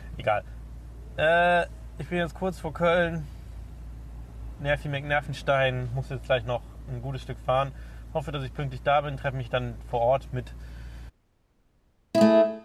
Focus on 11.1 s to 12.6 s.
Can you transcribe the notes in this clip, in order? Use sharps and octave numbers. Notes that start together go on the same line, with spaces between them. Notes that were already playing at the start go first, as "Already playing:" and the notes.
A3 E4 G#4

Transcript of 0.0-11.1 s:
Egal. Äh, ich bin jetzt kurz vor Köln. Nervi McNervenstein. Muss jetzt gleich noch ein gutes Stück fahren. hoffe, dass ich pünktlich da bin, treffe mich dann vor Ort mit,